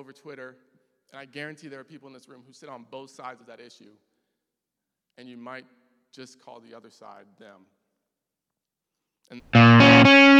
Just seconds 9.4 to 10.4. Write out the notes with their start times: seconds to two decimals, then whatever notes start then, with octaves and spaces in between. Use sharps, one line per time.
9.55 A#2
9.80 C#4
10.05 C#4